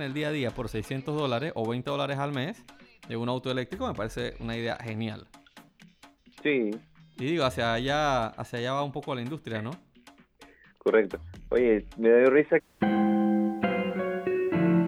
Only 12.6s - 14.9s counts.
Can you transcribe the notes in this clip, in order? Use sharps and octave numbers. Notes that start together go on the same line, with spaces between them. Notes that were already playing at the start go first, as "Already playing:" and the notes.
G#3 E4 C5 F#5 G5
F#3 G3 B4 C5 F5
F#4 C#5
F#4
D3 F3 A3 D4 E4